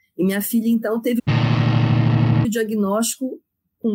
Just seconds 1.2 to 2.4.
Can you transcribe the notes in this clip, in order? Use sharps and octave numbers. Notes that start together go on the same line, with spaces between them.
D2 A#2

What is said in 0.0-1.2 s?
E minha filha, então, teve